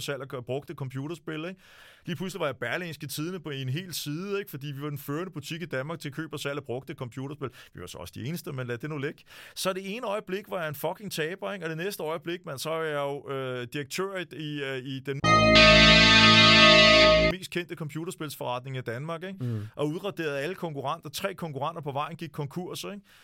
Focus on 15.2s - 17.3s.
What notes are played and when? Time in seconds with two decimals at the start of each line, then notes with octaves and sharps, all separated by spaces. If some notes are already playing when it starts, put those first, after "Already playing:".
15.23 A1 D#5 C7
15.56 A3